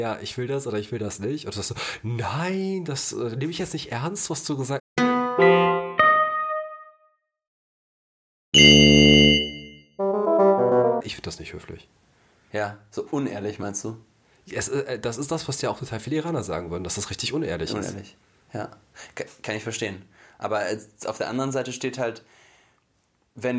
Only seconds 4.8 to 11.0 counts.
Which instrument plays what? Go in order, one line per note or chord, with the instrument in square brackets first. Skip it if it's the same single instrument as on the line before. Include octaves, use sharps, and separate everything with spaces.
[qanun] B3
[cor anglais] F3 [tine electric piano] G4 B6
[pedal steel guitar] D#5
[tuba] D2 [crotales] C7 F7 F#7
[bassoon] G3
G#3
E4
G3
B2
B2
A#3